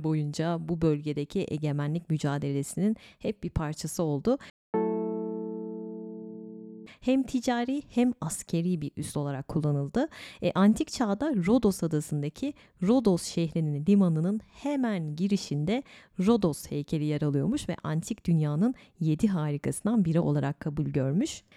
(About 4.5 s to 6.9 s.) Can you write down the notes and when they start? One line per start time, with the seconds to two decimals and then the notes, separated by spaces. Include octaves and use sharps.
4.74 F#3 A3 E4 A4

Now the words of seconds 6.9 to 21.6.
Hem ticari hem askeri bir üs olarak kullanıldı. E, antik çağda Rodos Adası'ndaki Rodos şehrinin limanının hemen girişinde Rodos heykeli yer alıyormuş ve antik dünyanın yedi harikasından biri olarak kabul görmüş.